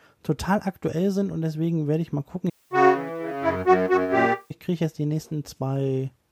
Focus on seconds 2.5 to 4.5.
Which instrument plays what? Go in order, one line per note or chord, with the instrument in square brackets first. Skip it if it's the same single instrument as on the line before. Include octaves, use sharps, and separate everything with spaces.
[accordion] C#3 F#4
E3
C#3
F#2 E4
F#2 F#4
F#2 F#4
A#2 G4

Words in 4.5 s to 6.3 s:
Ich kriege jetzt die nächsten zwei